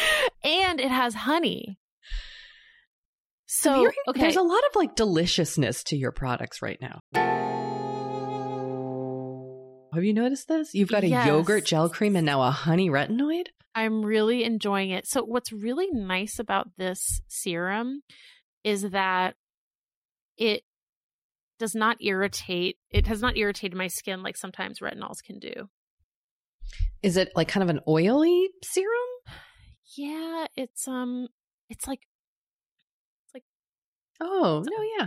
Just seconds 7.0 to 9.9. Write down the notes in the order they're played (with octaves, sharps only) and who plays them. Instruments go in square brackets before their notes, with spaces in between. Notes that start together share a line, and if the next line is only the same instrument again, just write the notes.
[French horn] C3 [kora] F3 A3 [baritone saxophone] G#4 [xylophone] A#4 F#5 A6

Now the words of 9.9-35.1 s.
Have you noticed this? You've got a Yes. yogurt gel cream and now a honey retinoid. I'm really enjoying it. So what's really nice about this serum is that it does not irritate. It has not irritated my skin like sometimes retinols can do. Is it like kind of an oily serum? Yeah, it's um it's like it's like, Oh, no, yeah.